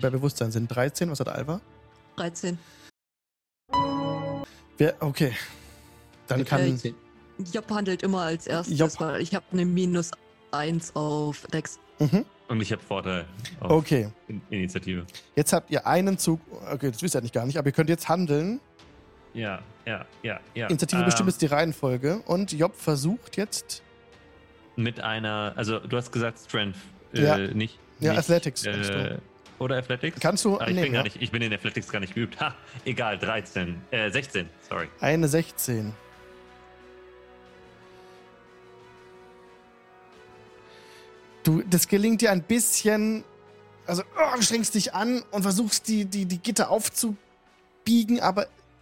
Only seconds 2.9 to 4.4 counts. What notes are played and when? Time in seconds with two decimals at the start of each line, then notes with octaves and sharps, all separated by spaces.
3.73 A2 D#3 C#4 B5